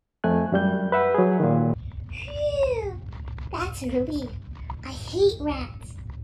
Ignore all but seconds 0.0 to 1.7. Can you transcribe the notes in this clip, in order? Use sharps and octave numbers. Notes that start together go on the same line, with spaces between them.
F2 A3 G#5 F#6
F#2 G3 G6
B4 E5 F#5
F#3 G#4
A#2 D#3